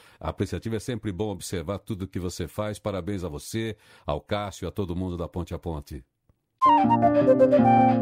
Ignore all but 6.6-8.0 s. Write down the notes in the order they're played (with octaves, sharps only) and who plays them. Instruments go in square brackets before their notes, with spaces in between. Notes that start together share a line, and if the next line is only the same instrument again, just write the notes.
[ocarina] C6
[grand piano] D4 [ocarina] A#5
[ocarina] G5
[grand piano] A#2
[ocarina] A#5
[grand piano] D4 [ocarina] F5
[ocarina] D5
[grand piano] C3
[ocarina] C5
[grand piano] C4 [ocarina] C5
[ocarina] D5
[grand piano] A#2
[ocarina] G5
[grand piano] C4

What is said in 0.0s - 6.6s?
A apreciativa é sempre bom observar tudo que você faz. Parabéns a você, ao Cássio, a todo mundo da Ponte a Ponte.